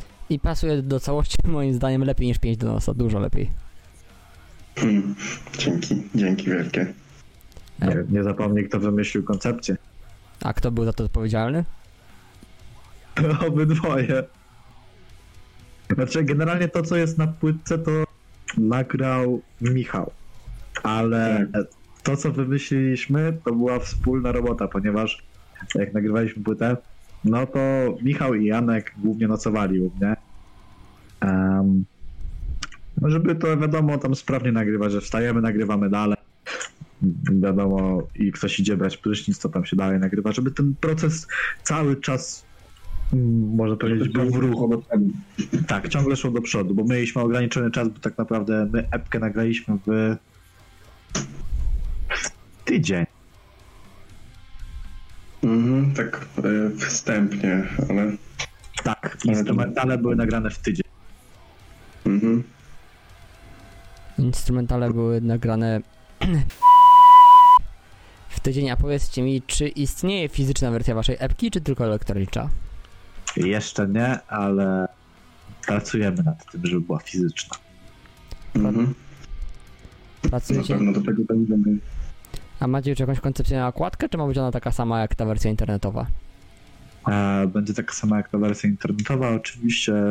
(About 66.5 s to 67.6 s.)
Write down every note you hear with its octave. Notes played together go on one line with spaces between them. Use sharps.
B5